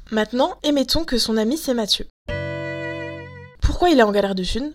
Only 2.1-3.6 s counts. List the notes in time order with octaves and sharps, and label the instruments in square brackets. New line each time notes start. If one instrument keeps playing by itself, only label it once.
[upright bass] F#2 C#3 [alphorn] E4 [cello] B4 [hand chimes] D5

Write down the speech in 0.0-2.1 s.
Maintenant, émettons que son ami c'est Mathieu.